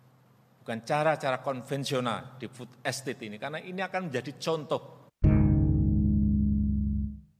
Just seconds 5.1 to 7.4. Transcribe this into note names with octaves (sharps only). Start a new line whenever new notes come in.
F#1 C#2 G#2 D#3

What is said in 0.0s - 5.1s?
bukan cara-cara konvensional di food estate ini, karena ini akan menjadi contoh.